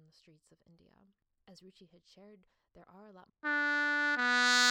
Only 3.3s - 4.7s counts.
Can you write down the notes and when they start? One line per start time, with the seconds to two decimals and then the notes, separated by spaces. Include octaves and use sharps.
3.45 D4
4.17 B3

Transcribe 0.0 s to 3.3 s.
the streets of India. As Ruchi had shared, there are a lot